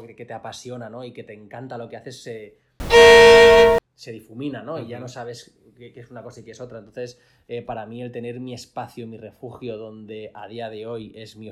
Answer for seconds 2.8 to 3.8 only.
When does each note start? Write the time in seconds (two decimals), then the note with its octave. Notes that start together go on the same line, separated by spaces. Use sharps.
2.91 A3 A#4